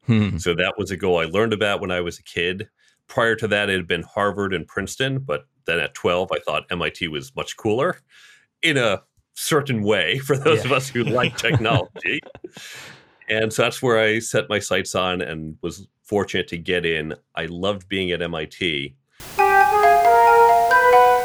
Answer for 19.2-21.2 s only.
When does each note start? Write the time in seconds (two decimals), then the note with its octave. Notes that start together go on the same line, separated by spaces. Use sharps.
19.39 G4 G#5
19.61 G#5
19.72 G#4
19.83 F5
20.05 A#4 F5
20.27 G#5
20.49 F5
20.71 B4 G6
20.93 F#5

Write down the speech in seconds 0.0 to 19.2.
Hmm. So that was a goal I learned about when I was a kid prior to that, it had been Harvard and Princeton, but then at 12, I thought MIT was much cooler in a certain way for those yeah. of us who like technology. and so that's where I set my sights on and was fortunate to get in. I loved being at MIT.